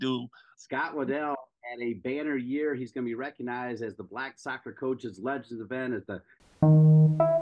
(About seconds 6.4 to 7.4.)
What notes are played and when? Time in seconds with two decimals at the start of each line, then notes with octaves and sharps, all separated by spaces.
6.62 D#3
7.20 E4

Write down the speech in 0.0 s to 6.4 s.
do. Scott Waddell had a banner year. He's going to be recognized as the Black Soccer Coaches Legends event at the